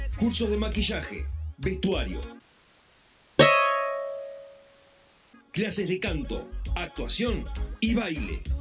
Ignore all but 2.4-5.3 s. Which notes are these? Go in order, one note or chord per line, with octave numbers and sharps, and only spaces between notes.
C#5 D#5 E5